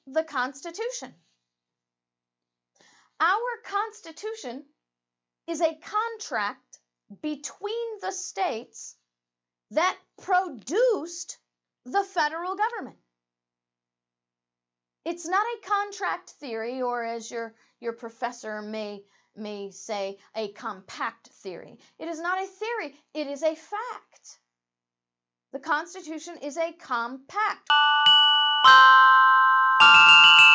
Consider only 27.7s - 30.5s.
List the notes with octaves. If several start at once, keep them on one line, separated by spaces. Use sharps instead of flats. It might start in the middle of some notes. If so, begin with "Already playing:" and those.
Already playing: A5 D6 F#6 F#7
F#7
C6 E6 G6
A5 D6 F6 F7
E7
F7
F#7
E7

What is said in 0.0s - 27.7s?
the Constitution. Our Constitution is a contract between the states that produced the federal government. It's not a contract theory, or as your, your professor may, may say, a compact theory. It is not a theory, it is a fact. The Constitution is a compact,